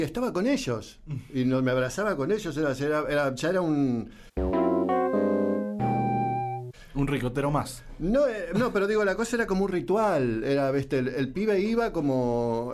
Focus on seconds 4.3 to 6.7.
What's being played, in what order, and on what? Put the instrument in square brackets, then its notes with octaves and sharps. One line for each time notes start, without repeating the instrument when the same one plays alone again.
[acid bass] C2 [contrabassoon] F#2
[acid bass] C4 [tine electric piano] E4 F4
[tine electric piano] F#4 [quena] C5
[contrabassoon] G2 [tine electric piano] G#3
[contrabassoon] D#1 [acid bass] B2 [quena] G5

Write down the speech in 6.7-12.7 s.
Un ricotero más. No, eh, no, pero digo, la cosa era como un ritual. Era, viste, el, el pibe iba como.